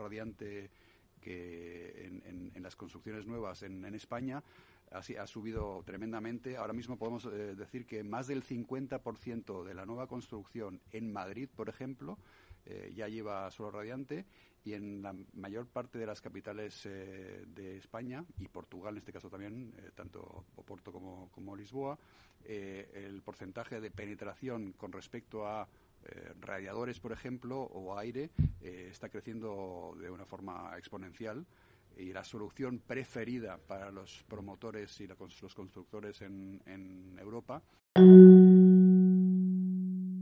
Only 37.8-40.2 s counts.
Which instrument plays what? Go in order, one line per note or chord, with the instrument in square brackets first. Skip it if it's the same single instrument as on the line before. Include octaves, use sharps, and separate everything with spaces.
[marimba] F#3 F#4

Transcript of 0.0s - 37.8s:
radiante que en, las construcciones nuevas en, España ha, ha, subido tremendamente. Ahora mismo podemos eh, decir que más del 50% de la nueva construcción en Madrid, por ejemplo, eh, ya lleva suelo radiante y en la mayor parte de las capitales eh, de España y Portugal en este caso también, eh, tanto Oporto como, como Lisboa, el porcentaje de penetración con respecto a radiadores, por ejemplo, o aire, está creciendo de una forma exponencial y la solución preferida para los promotores y los constructores en, en, Europa